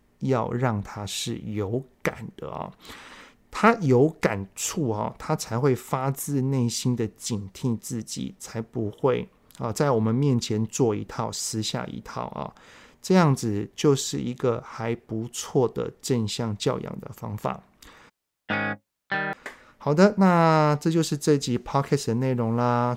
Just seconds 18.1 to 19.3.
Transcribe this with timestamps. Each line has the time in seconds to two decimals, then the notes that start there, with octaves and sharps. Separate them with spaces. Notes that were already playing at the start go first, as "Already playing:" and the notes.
18.50 G#2 D#3 G#3 C#4
19.12 D#3 G3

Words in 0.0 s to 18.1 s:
要让他是有感的啊。他有感触啊，他才会发自内心的警惕自己，才不会啊在我们面前做一套，私下一套啊。这样子就是一个还不错的正向教养的方法。